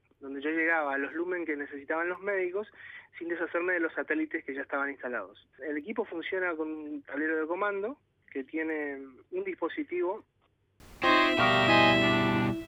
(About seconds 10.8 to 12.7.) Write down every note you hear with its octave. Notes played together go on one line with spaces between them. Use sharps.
C4 D#4 F4 C5 C#5 D#5 E5
B2 G3 G4 A#4 F5 C#6 D#6
E4 C5 D#5 G#5 B6
D4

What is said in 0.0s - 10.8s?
donde yo llegaba a los lumen que necesitaban los médicos sin deshacerme de los satélites que ya estaban instalados. El equipo funciona con un tablero de comando que tiene un dispositivo